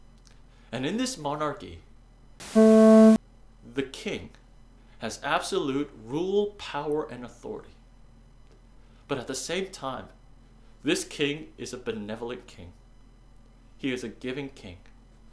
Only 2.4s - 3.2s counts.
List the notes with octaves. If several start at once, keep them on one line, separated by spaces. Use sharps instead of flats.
A3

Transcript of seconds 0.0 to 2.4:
And in this monarchy,